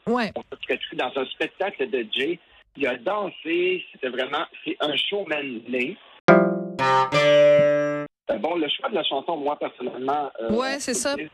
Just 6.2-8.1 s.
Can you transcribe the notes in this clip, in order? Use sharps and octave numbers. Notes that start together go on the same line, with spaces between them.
F3 G3 E4
C3
D3 D5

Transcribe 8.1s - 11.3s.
Euh, bon, le choix de la chanson, moi, personnellement... euh, Ouais, c'est ça.